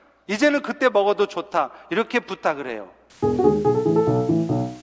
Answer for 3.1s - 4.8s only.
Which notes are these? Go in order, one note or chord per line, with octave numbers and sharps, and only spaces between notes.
E1 G#4
F#4
D#2 D#3 G#3 G#4
B1 G#4
A4
A2 E3 G#4
A4
B1
A2 E3
B1